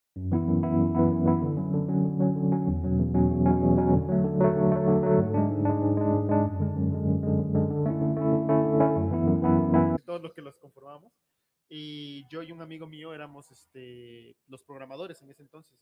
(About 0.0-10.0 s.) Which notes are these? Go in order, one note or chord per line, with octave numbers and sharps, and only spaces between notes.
F#2
E3 B3 E4
F#2
E3 B3 E4
F#2
E3 B3 E4
F#2
E3 B3 E4
D3
F#3 C#4
D3
F#3 C#4
D3
F#3 C#4
D3
F#3 C#4
E2
B2 F#3 C#4
E2
B2 F#3 C#4
E2
B2 F#3 C#4
E2
B2 F#3 C#4
D3
F#3 A3
D3
F#3 A3
D3
F#3 A3
D3
F#3 A3
G#2
G#3 D4
G#2
G#3 D4
G#2
G#3 D4
G#2
G#3 D4
F#2
D3 G#3
F#2
D3 G#3
F#2
D3 G#3
F#2
D3 G#3
D3
A3 C#4 E4
D3
A3 C#4 E4
D3
A3 C#4 E4
D3
A3 C#4 E4
F#2
E3 B3 E4
F#2
E3 B3 E4
F#2
E3 B3 E4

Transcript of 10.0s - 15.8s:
y todos los que los conformamos. Y yo y un amigo mío éramos este, los programadores en ese entonces.